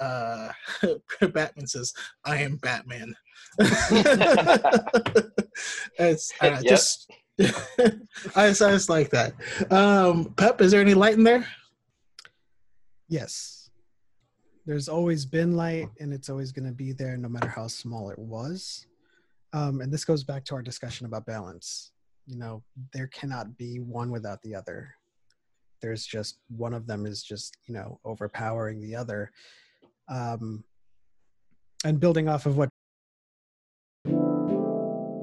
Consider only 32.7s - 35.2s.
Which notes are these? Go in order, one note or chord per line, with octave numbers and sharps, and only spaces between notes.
D3 F3 B3 C4 D4 E4
G#3 A3 C4 G4